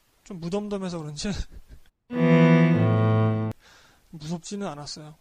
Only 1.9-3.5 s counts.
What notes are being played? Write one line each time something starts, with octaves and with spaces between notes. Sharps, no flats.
E3 F3 B3
A2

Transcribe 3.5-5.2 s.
무섭지는 않았어요.